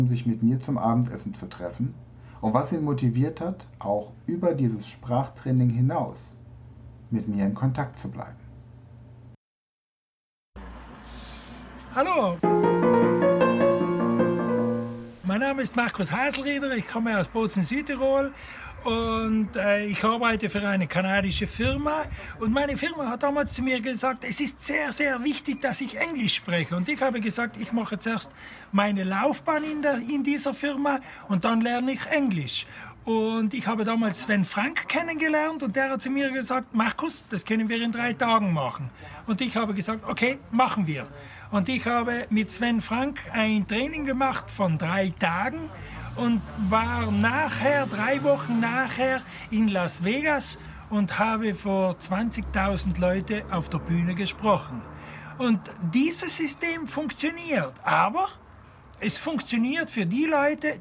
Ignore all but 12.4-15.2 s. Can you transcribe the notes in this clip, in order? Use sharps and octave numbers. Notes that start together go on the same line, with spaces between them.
F3 G#4
F3 A#4
A#2 B4
A#4
F3 B4
F3 C#5
A#2 C5
F3 C#5
F3
A#2
F3 C5
A#2
B4
A#2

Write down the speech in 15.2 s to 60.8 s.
mein Name ist Markus Haselrieder, ich komme aus Bozen, Südtirol und äh, ich arbeite für eine kanadische Firma. Und meine Firma hat damals zu mir gesagt, es ist sehr, sehr wichtig, dass ich Englisch spreche. Und ich habe gesagt, ich mache zuerst meine Laufbahn in, der, in dieser Firma und dann lerne ich Englisch. Und ich habe damals Sven Frank kennengelernt und der hat zu mir gesagt, Markus, das können wir in drei Tagen machen. Und ich habe gesagt, okay, machen wir. Und ich habe mit Sven Frank ein Training gemacht von drei Tagen und war nachher, drei Wochen nachher in Las Vegas und habe vor 20.000 Leute auf der Bühne gesprochen. Und dieses System funktioniert, aber es funktioniert für die Leute,